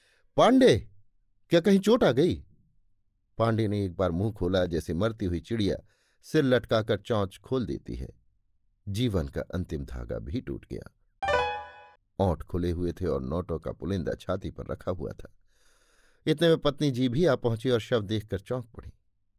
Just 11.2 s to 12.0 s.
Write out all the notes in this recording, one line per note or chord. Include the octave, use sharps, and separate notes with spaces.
G5
D5
B4
G#5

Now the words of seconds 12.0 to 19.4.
ओंठ खुले हुए थे और नोटों का पुलिंदा छाती पर रखा हुआ था। इतने में पत्नी जी भी आ पहुँची और शव देखकर चौंक पड़ी।